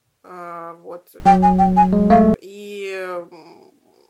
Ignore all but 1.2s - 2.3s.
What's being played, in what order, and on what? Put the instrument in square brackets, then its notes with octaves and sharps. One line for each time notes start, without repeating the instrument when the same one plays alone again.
[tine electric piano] F#3 [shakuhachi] G5
[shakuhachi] G#5
G5
G#5
[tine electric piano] G#3
[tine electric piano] A3 [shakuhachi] F5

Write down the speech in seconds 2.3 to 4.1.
И